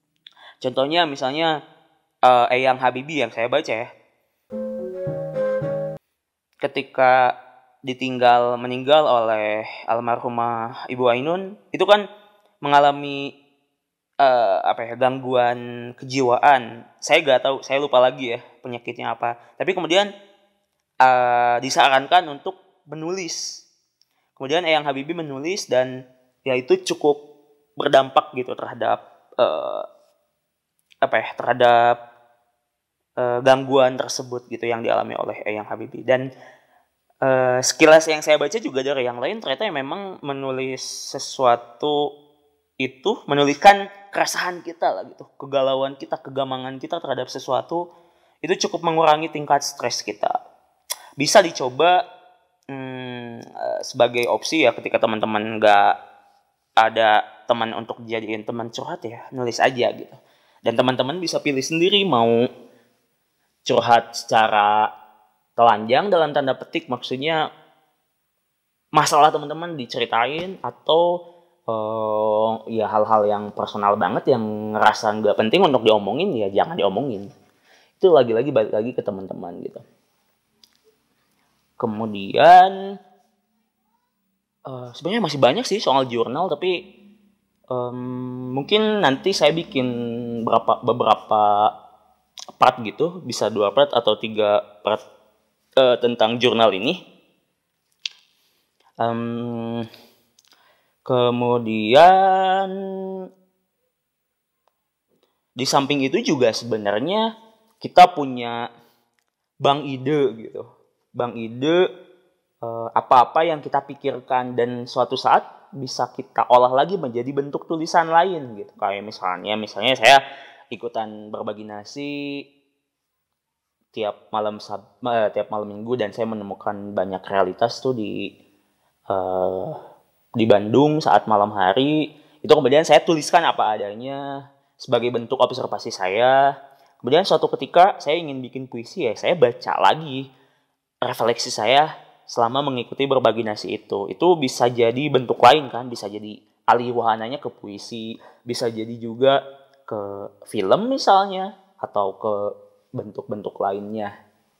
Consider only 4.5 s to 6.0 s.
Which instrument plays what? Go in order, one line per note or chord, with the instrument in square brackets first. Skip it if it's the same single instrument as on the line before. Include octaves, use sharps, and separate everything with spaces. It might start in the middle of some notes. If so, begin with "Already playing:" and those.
[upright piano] A3 [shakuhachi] C5
[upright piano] F#3
[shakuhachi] C#5
[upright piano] D#3
[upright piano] G#3 [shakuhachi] C5
[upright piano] D#3 [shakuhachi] C#5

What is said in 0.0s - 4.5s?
Contohnya misalnya uh, Eyang Habibie yang saya baca ya.